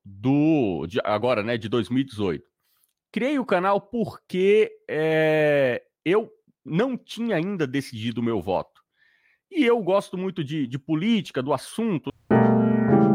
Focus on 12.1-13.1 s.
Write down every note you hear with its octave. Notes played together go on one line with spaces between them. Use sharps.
B2 G3 A3 A#3
C#3 E3 G3 G#3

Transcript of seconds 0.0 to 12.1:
do de, agora, né, de 2018. Criei o canal porque é, eu não tinha ainda decidido o meu voto. E eu gosto muito de, de política, do assunto,